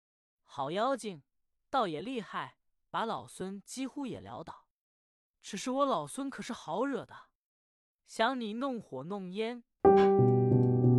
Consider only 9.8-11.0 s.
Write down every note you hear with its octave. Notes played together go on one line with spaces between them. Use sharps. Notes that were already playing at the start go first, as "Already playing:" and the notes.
G3 G4
B2
B2
B2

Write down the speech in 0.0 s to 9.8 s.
：“好妖精，倒也厉害，把老孙几乎也撂倒。只是我老孙可是好惹的。”想你弄火弄烟，